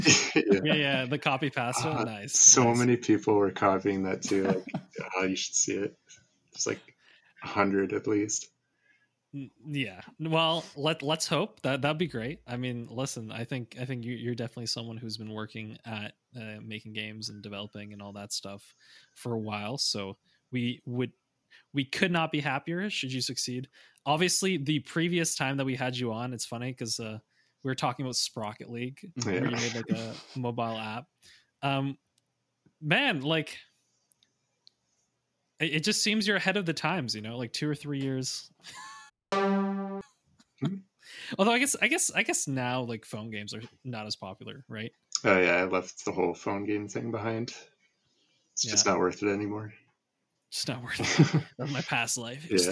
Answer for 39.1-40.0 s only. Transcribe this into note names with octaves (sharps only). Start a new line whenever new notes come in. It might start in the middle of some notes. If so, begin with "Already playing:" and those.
G3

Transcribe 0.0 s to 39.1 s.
yeah. yeah, yeah, the copy pasta, Uh, nice. So nice. many people were copying that too. Like, oh, you should see it. It's like a hundred at least. Yeah well let let's hope that that'd be great i mean listen i think i think you, you're definitely someone who's been working at uh, making games and developing and all that stuff for a while so we would we could not be happier should you succeed obviously the previous time that we had you on it's funny because uh we were talking about sprocket league where you made like a mobile app um man like it, it just seems you're ahead of the times you know like two or three years